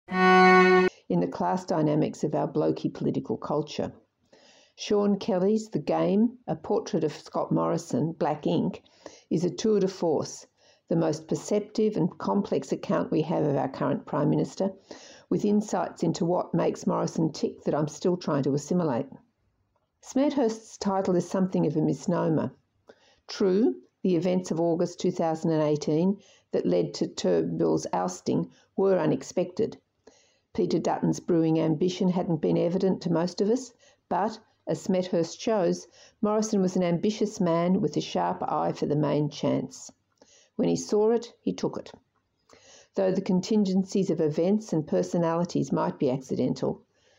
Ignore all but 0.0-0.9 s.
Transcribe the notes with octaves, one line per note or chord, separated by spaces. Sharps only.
F#3 F#4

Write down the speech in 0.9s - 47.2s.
in the class dynamics of our blokey political culture. Sean Kelly's The Game, a portrait of Scott Morrison, Black Inc., is a tour de force, the most perceptive and complex account we have of our current Prime Minister, with insights into what makes Morrison tick that I'm still trying to assimilate. Smethurst's title is something of a misnomer. True, the events of August 2018 that led to Turnbull's ousting were unexpected. Peter Dutton's brewing ambition hadn't been evident to most of us, but as Smethurst shows, Morrison was an ambitious man with a sharp eye for the main chance. When he saw it, he took it. Though the contingencies of events and personalities might be accidental,